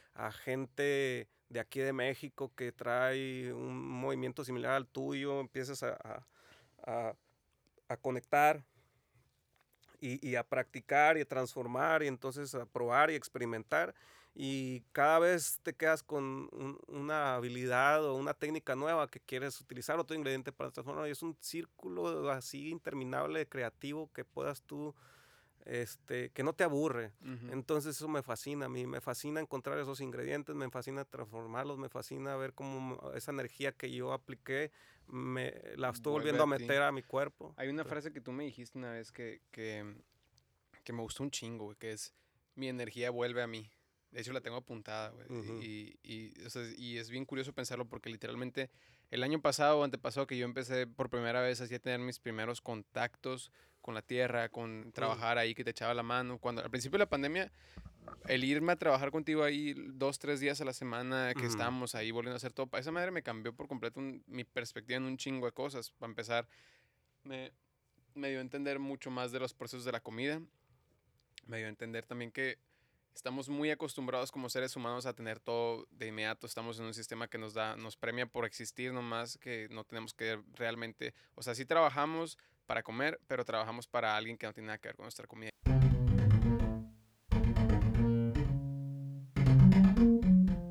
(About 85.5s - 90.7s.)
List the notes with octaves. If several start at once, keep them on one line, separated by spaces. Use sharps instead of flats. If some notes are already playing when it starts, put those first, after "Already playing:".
C3
C3
B2
G2
G#2
A2
A#2
A2
A2
A#2
A2
G#2
A2
A#2
D3
C#3
C#3
C3
F#3
G3
G#3
A#3
F#3
F3